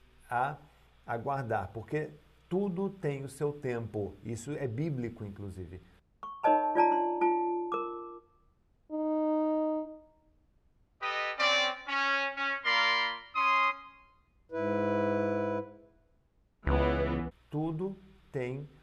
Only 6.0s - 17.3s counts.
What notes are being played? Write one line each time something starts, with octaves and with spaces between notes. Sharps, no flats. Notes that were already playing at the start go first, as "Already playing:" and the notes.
C#6
D#4 A#4 C#5 D#5 A5 B5
F4 D5 A5 A#5
D4 C6
F4 A5
A#4 D6
D#4
G4 A4 B4 D#5
C4 C#4 D5
C#4
C#4
A#3 F4 A#4 D5 B5 C6
C#4 C6 D#6
G#2 E4 B4
C#2 E3 B3